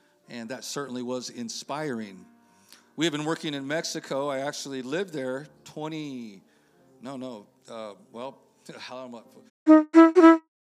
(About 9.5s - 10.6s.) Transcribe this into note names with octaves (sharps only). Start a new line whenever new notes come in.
D#4
E4
F#4
E4